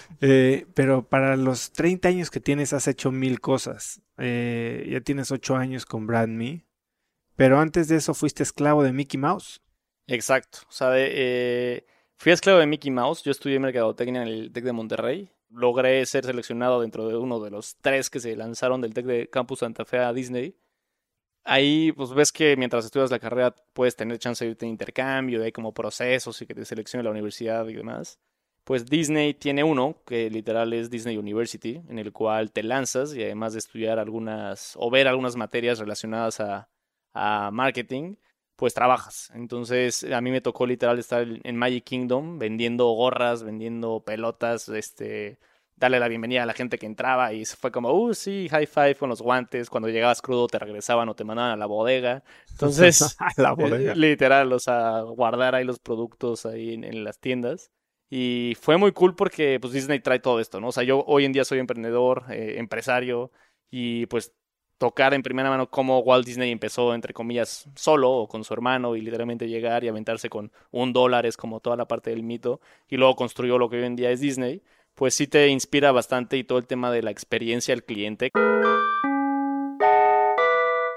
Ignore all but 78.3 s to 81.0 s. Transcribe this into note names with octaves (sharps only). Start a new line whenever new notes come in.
A3 G#4 A#4 B4
D6 G6
C#4
G#4 D#5 F#5 A5
B4 E5 D6 B6